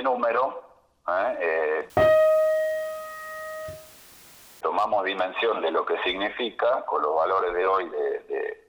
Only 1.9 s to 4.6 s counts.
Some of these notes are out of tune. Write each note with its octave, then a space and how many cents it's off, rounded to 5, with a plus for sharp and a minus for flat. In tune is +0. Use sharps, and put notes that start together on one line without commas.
D#5 +10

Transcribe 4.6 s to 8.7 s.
tomamos dimensión de lo que significa con los valores de hoy de,